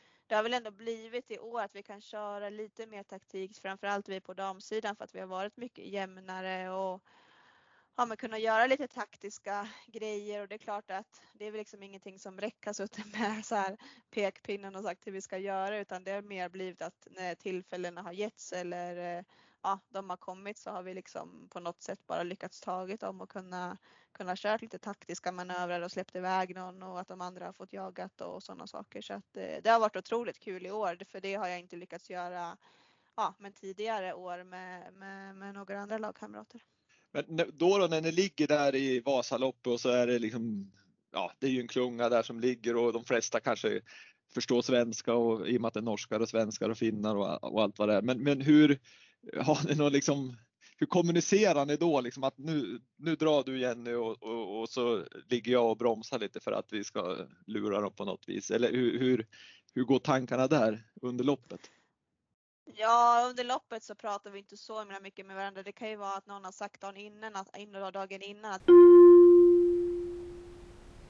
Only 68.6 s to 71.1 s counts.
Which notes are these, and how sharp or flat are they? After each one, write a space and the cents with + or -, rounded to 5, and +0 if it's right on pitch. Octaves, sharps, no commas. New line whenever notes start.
F4 +5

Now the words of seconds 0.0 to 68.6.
det har väl ändå blivit i år att vi kan köra lite mer taktik, framförallt vi på damsidan för att vi har varit mycket jämnare och ja, men kunna göra lite taktiska grejer och det är klart att det är väl liksom ingenting som Räck har suttit med så här pekpinnen och sagt hur vi ska göra utan det har mer blivit att när tillfällena har getts eller eh, ja, de har kommit så har vi liksom på något sätt bara lyckats tagit dem och kunna, kunna köra lite taktiska manövrar och släppt iväg någon och att de andra har fått jagat och sådana saker. Så att eh, det har varit otroligt kul i år för det har jag inte lyckats göra ja, men tidigare år med, med, med några andra lagkamrater. Men då, då när ni ligger där i Vasaloppet och så är det liksom, ja det är ju en klunga där som ligger och de flesta kanske förstår svenska och i och med att det är norskar och svenskar och finnar och, och allt vad det är. Men, men hur har ni någon liksom, hur kommunicerar ni då liksom att nu, nu drar du Jenny och, och, och så ligger jag och bromsar lite för att vi ska lura dem på något vis? Eller hur, hur, hur går tankarna där under loppet? Ja, under loppet så pratar vi inte så mycket med varandra. Det kan ju vara att någon har sagt dagen innan, att, innan dagen innan att